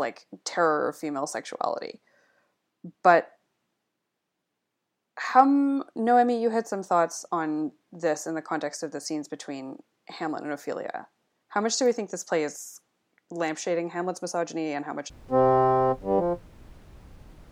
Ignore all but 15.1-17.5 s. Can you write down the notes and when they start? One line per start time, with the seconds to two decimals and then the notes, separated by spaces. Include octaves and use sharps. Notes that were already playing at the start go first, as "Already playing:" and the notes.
15.31 C3 C4
16.03 G2 G3
16.18 F3